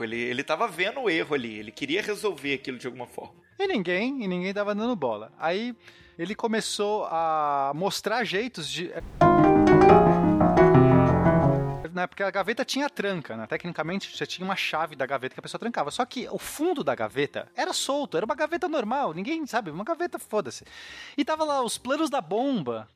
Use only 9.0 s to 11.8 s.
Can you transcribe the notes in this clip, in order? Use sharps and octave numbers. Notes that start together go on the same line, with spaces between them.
G#1 F4
D#3
G4
G#2
G#1 F#4
G4
A#1 G#4
F3
G#2
A#1
E3 F#4
C3
F2
F1
E3
C#3